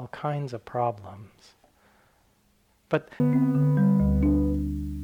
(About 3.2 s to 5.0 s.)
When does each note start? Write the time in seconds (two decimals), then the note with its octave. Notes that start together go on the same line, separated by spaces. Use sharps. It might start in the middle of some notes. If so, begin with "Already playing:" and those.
Already playing: D3 B3
3.33 C4
3.55 D3
3.77 G3
4.00 D2
4.23 D4